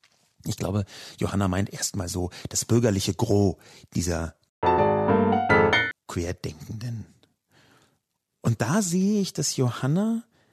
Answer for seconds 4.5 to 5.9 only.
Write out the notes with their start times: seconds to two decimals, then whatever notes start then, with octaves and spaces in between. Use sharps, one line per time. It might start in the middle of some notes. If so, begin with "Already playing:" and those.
4.63 F2 F#4 A5
4.78 G#1 F#4 G#4 D5 A5
5.08 G2 A3 A#3
5.32 F5 F#5
5.49 G#1 F2 G#4 A4 F6 B6
5.73 F#6 A6 A#6 C7 C#7 G7